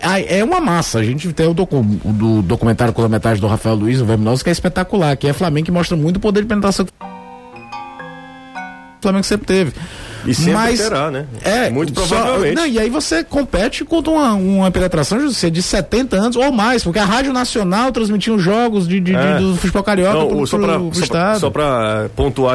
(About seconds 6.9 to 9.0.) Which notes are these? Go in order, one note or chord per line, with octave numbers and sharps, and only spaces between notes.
F#3 B3 G5 A#5
A#2 D#7
C4 G#5 A#5 D6
E3 G#6
F#3 F#5 A#5 F#6 C#7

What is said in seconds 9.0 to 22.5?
Flamengo sempre teve. E sempre Mas, terá, né? É, muito provavelmente. Só, não, e aí você compete contra uma, uma penetração de 70 anos ou mais, porque a Rádio Nacional transmitia os jogos de, de, é. de do futebol carioca não, pro, só pra, pro, pro só Pra, só pra pontuar